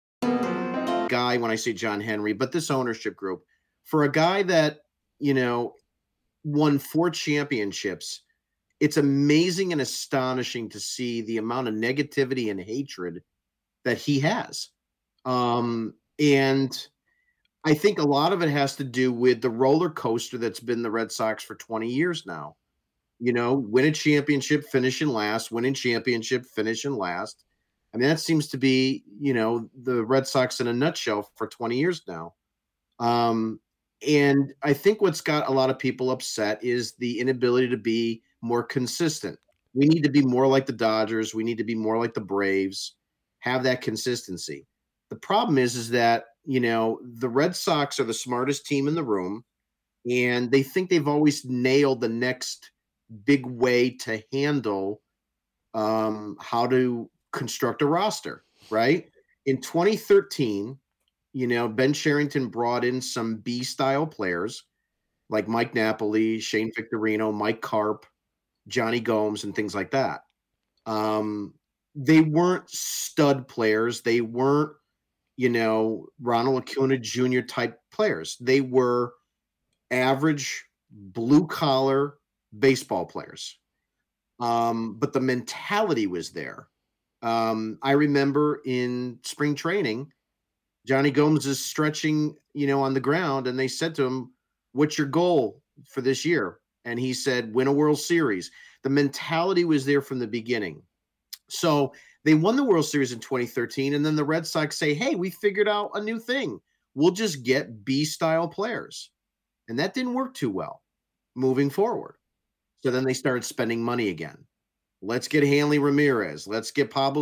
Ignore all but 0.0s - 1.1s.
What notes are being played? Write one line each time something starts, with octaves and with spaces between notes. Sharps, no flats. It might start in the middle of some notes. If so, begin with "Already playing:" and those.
B2 G#3 A#3 B3
F3 F#3 C5
C4 D#4
A3 F4 D#5